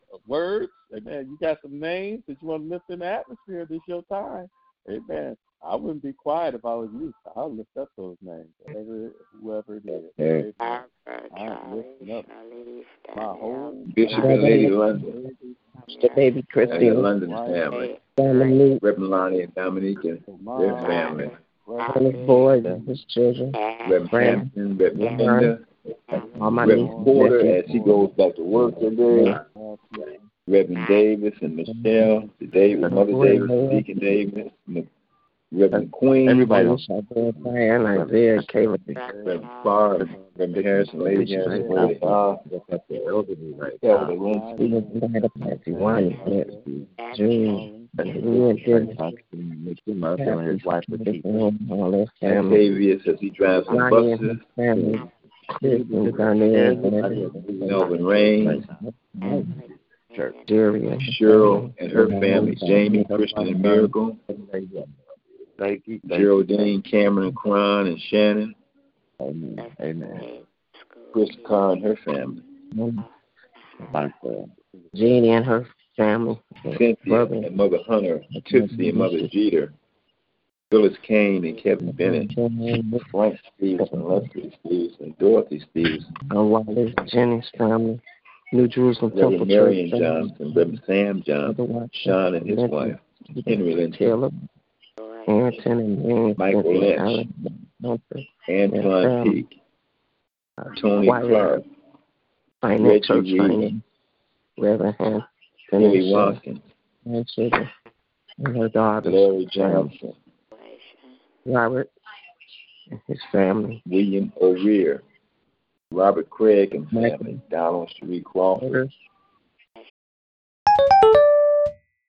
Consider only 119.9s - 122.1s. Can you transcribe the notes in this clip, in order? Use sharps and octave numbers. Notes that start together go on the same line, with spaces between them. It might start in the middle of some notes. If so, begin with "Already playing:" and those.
G#5
C#5
G5
A4
D5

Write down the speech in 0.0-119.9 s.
words, amen. You got some names that you want to lift in the atmosphere. This your time, amen. I wouldn't be quiet if I was you. I'll lift up those names, whatever, whoever it is. Yeah. Amen. I'm lifting up my whole Bishop and Lady London, Mr. Baby and the London family, Dominique, Reverend Lonnie and Dominique and their family, Reverend Boyd and his children. Reverend Friends. Hampton, Reverend Linda, All my Reverend nieces, Porter as she goes back to work today. Reverend Davis and Michelle, the Davis, Mother Davis, Deacon Davis, M- Reverend Queen, Everybody else. Out there, Diane, Isaiah, Caleb, Reverend Clark, Reverend Harrison, Lady Harrison, Brother Bob, the elderly right Elder Lynch, Stephen Snyder, Patsy Wine, Nancy, June, Ian Dennis, Mickey Mouse and his wife to keep all their family. Octavius as he drives the Lonnie and buses, his family. Chris and Garnett, Melvin Rain, church. Darian, Cheryl and her family, Jamie, Christian and Miracle, Thank you. Thank you. Geraldine, Cameron, Cron, and Shannon, Amen. Amen. Chris Carr and her family, mm-hmm. Martha. Uh, Jeannie and her family. Cynthia Brother. and Mother Hunter, mm-hmm. Tipsy and Mother Jeter, Phyllis Kane and Kevin mm-hmm. Bennett, Frank Stevens and Leslie Stevens and Dorothy Stevens, And Wallace, Jenny's family. New Jerusalem Temple Reverend Marion Church. Johnson, Reverend Sam Johnson, Sean and his Linton, wife, Henry Lynch, Taylor, Anton and Michael Lynch. Humphrey, Antoine Peak, Tony Clark, Finance Reggie Church. Finance, Reverend Hanson, Billy and Watkins, grandchildren, and her daughter, Larry um, Johnson, Robert, and his family, William O'Rear, Robert Craig and family, Donald Street Crawford,